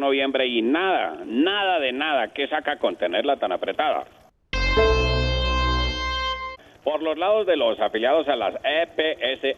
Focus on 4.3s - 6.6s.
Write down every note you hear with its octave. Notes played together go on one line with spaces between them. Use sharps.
F#1 C5
B1 A4 E5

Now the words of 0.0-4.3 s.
noviembre y nada, nada de nada. ¿Qué saca con tenerla tan apretada?